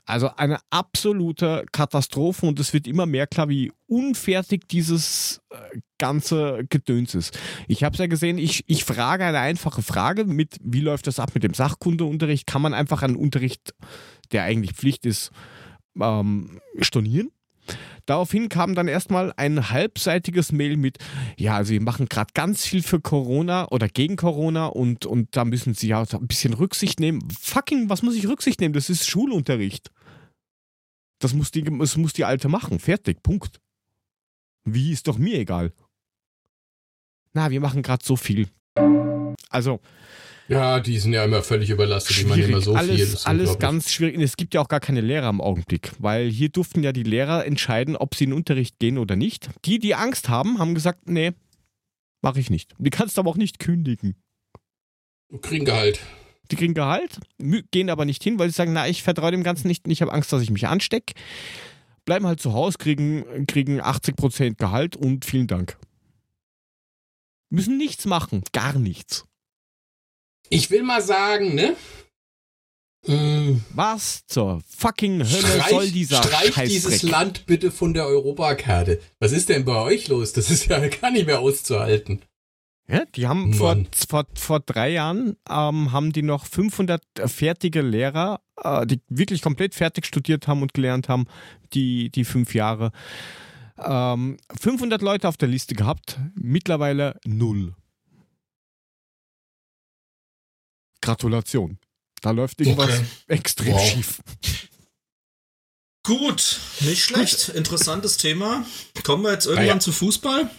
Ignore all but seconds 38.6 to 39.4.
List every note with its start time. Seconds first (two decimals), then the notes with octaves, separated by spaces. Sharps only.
38.76 B2 G#3 D4 D5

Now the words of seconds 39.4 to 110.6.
Also, Ja, die sind ja immer völlig überlastet, die machen schwierig. immer so alles, viel. Das ist alles ganz schwierig. Und es gibt ja auch gar keine Lehrer im Augenblick, weil hier durften ja die Lehrer entscheiden, ob sie in den Unterricht gehen oder nicht. Die, die Angst haben, haben gesagt, nee, mache ich nicht. Die kannst du aber auch nicht kündigen. Kriegen Gehalt. Die kriegen Gehalt, gehen aber nicht hin, weil sie sagen, na, ich vertraue dem Ganzen nicht und ich habe Angst, dass ich mich anstecke. Bleiben halt zu Hause, kriegen, kriegen 80% Gehalt und vielen Dank. Müssen nichts machen, gar nichts. Ich will mal sagen, ne? Mm, Was zur fucking Hölle Streich, soll dieser streich Scheißdreck? dieses Land bitte von der Europakarte. Was ist denn bei euch los? Das ist ja gar nicht mehr auszuhalten. Ja, die haben vor, vor, vor drei Jahren ähm, haben die noch 500 fertige Lehrer, äh, die wirklich komplett fertig studiert haben und gelernt haben, die, die fünf Jahre. Ähm, 500 Leute auf der Liste gehabt, mittlerweile null. Gratulation. Da läuft irgendwas Okay. extrem Wow. schief. Gut, nicht schlecht. Interessantes Thema. Kommen wir jetzt irgendwann Ja, zu Fußball?